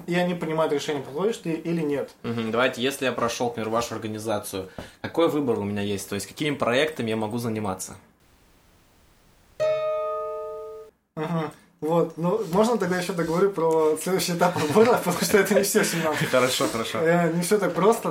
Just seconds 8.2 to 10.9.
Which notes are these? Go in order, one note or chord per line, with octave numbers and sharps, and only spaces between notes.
A4 D#5